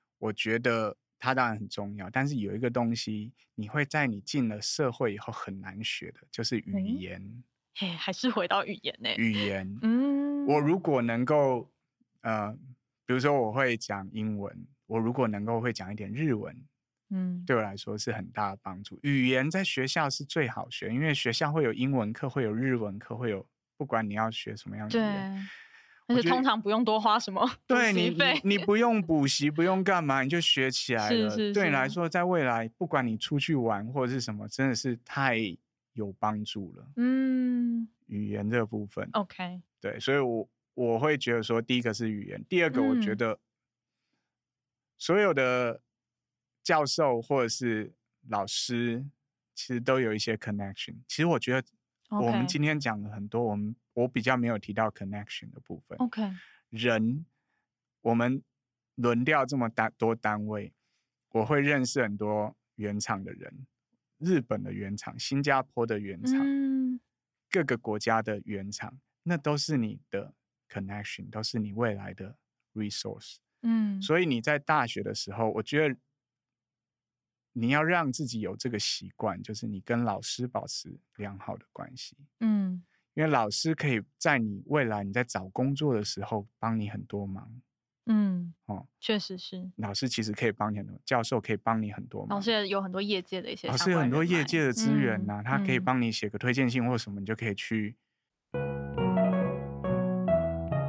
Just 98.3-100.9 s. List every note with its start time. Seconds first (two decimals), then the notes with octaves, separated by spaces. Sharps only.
98.54 C#2 B4
98.98 B2 F#3 A#4
99.17 E5
99.24 D#5
99.33 C#5
99.41 C#2 B4
99.84 B2 F#3 C#5
100.28 E2 E5
100.71 C#3 D#5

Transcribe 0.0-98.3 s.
我觉得。它当然很重要，但是有一个东西，你会在你进了社会以后很难学的，就是语言。嘿，还是回到语言呢？语言，嗯，我如果能够，呃，比如说我会讲英文，我如果能够会讲一点日文，嗯，对我来说是很大的帮助。语言在学校是最好学，因为学校会有英文课，会有日文课，会有不管你要学什么样的语言。而且通常不用多花什么对你，你你不用补习，不用干嘛，你就学起来了。是是是，对你来说，在未来，不管你出去玩或者是什么，真的是太有帮助了。嗯，语言这部分，OK，对，所以我我会觉得说，第一个是语言，第二个我觉得 所有的教授或者是老师，其实都有一些 connection。其实我觉得。我们今天讲了很多，我们我比较没有提到 connection 的部分。OK，人，我们轮调这么大多单位，我会认识很多原厂的人，日本的原厂、新加坡的原厂，嗯、各个国家的原厂，那都是你的 connection，都是你未来的 resource。嗯，所以你在大学的时候，我觉得。你要让自己有这个习惯，就是你跟老师保持良好的关系。嗯，因为老师可以在你未来你在找工作的时候帮你很多忙。嗯，哦，确实是。老师其实可以帮你很多，教授可以帮你很多忙。老师有很多业界的一些，老师有很多业界的资源呐、啊，嗯、他可以帮你写个推荐信或什么，你就可以去，